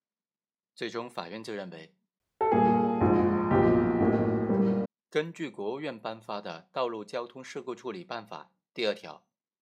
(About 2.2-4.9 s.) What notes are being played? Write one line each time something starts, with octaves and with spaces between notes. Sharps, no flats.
A4
A#2 G3 A#3 G#4
A#1 G#2 F3
B1 A#2 F3 G4
A1 A2 F#3 A#3
A#2 G3 A#3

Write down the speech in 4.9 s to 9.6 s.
根据国务院颁发的《道路交通事故处理办法》第二条，